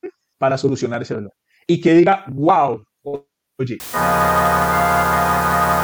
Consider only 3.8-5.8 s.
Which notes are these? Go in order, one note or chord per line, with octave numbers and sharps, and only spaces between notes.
D#2 C#3 F3 B3 D#5
F5
D#5
D#5